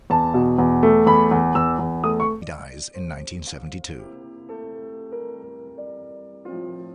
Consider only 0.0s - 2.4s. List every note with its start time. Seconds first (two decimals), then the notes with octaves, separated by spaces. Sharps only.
0.10 E2 A5
0.34 B2
0.58 E2
0.83 A3
1.06 E2 B5
1.31 E2
1.55 E2 E6
1.79 E2
2.04 A3 D#6
2.20 C#6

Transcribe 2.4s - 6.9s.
dies in 1972.